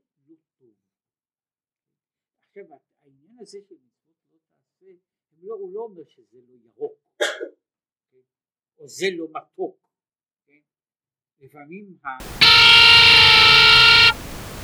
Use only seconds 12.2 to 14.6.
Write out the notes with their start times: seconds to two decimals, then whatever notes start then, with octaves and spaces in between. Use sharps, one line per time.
12.43 A4 A#4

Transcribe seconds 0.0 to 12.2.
לא טוב. עכשיו העניין הזה של מצוות לא תעשה, לא, הוא לא אומר שזה לא ירוק, כן? או זה לא מתוק. לפעמים